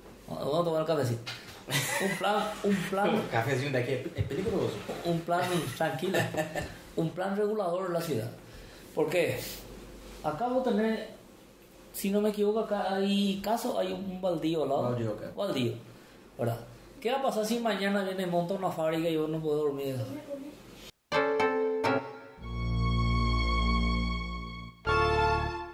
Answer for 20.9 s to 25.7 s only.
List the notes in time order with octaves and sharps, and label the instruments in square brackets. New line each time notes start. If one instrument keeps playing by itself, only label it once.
[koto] C#4 A4 C5 D5
C4 A4
A2 C3 F#3 C#4 A#4 E5
[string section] A#1 C#6
[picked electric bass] D1 [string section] F4 A5 [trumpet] A4 [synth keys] C#6 F6